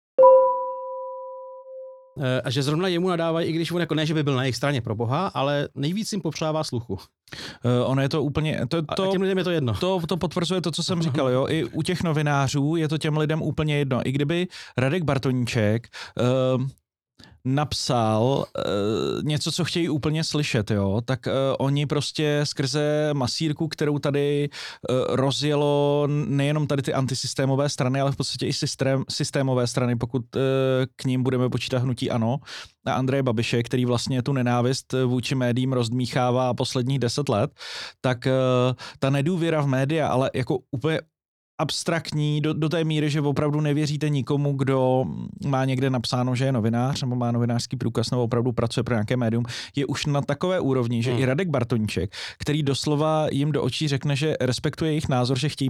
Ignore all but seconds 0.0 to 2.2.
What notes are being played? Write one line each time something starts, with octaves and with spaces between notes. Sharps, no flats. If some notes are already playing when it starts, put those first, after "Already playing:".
C5 B5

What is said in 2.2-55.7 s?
Eh, A že zrovna jemu nadávají, i když on jako ne, že by byl na jejich straně pro boha, ale nejvíc jim popřává sluchu. Uh, ono je to úplně, to, to, a těm lidem je to jedno. to, to potvrzuje to, co jsem říkal, jo. I u těch novinářů je to těm lidem úplně jedno. I kdyby Radek Bartoníček uh, napsal uh, něco, co chtějí úplně slyšet, jo, tak uh, oni prostě skrze masírku, kterou tady uh, rozjelo nejenom tady ty antisystémové strany, ale v podstatě i systém, systémové strany, pokud uh, k ním budeme počítat hnutí ANO a Andreje Babiše, který vlastně tu nenávist vůči médiím rozdmíchává posledních deset let, tak uh, ta nedůvěra v média, ale jako úplně abstraktní do, do té míry, že opravdu nevěříte nikomu, kdo má někde napsáno, že je novinář nebo má novinářský průkaz nebo opravdu pracuje pro nějaké médium, je už na takové úrovni, že Hmm. i Radek Bartoníček, který doslova jim do očí řekne, že respektuje jejich názor, že chtějí